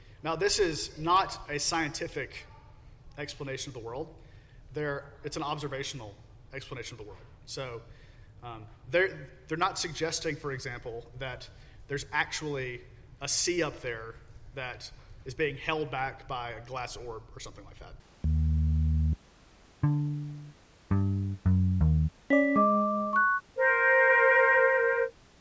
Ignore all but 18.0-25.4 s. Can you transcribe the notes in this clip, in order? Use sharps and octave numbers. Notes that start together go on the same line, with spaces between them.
D#2
D3
G2
F#2
D#2
C#4 D5 B6
G#3 D#5 D6
C#6 F#6
A#4 C5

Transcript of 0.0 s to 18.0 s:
Now, this is not a scientific explanation of the world. It's an observational explanation of the world. So um, they're, they're not suggesting, for example, that there's actually a sea up there that is being held back by a glass orb or something like that.